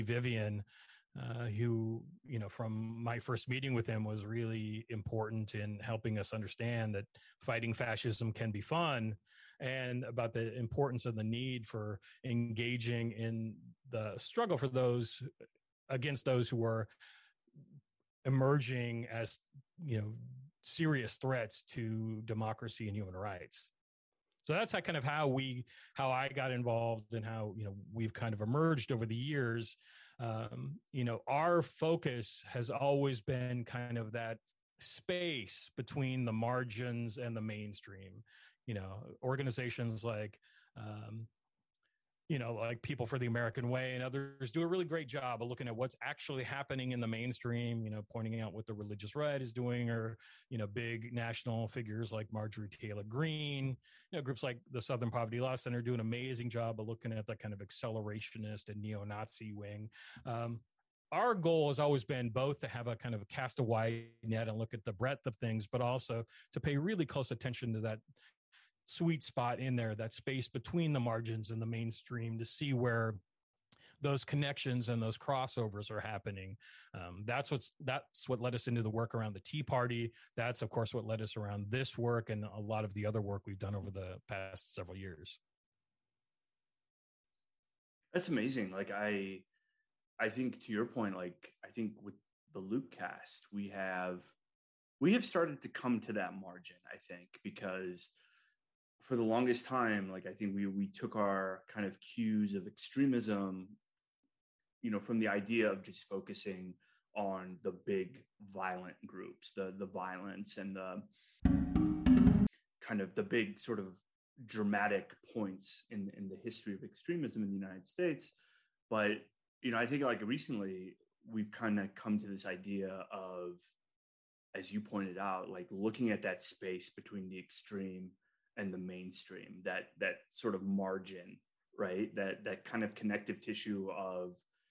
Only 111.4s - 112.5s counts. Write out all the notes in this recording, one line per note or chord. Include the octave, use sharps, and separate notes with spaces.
C#4
D#4
C4
A#3
G#3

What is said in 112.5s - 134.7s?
kind of the big sort of dramatic points in in the history of extremism in the United States. But you know, I think like recently we've kind of come to this idea of, as you pointed out, like looking at that space between the extreme and the mainstream that that sort of margin right? That that kind of connective tissue of